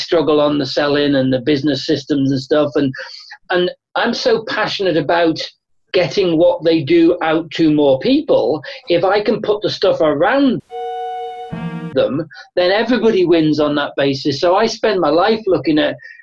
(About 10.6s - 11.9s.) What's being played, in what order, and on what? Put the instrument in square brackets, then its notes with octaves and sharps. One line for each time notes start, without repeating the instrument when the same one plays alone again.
[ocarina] A#4 [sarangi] F#5
[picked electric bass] E3 F3 A3 [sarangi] A#3 [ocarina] D#4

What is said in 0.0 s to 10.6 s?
struggle on the selling and the business systems and stuff. And and I'm so passionate about getting what they do out to more people. If I can put the stuff around